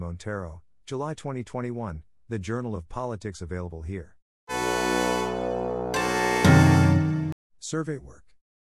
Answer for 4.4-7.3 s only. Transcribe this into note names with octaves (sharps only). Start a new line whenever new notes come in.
B1 F#4 A4 B4
A#3 F#4 A4 C5 A5
F#2 C3 D#3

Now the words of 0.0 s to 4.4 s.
Monteiro, July 2021, The Journal of Politics available here.